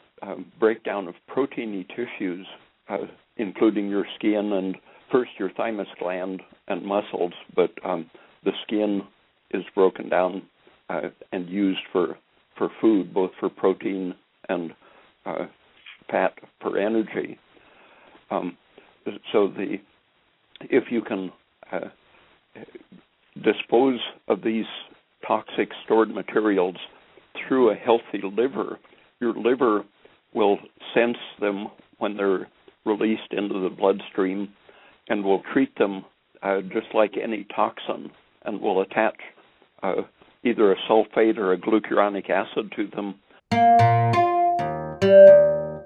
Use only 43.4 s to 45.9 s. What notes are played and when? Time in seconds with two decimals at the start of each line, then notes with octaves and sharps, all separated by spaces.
43.52 A#3
43.79 A#2
44.13 F4
44.59 D#2
45.02 G3
45.27 D#2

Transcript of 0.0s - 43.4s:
uh, breakdown of proteiny tissues uh, including your skin and first your thymus gland and muscles, but um, the skin is broken down uh, and used for for food, both for protein and uh, fat for energy. Um, so the if you can uh, dispose of these toxic stored materials through a healthy liver, your liver will sense them when they're released into the bloodstream and will treat them uh, just like any toxin and will attach uh, either a sulfate or a glucuronic acid to them